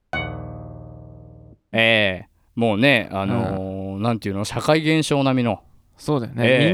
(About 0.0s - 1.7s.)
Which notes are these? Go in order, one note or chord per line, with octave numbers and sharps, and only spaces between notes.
A#1 D#2 F#5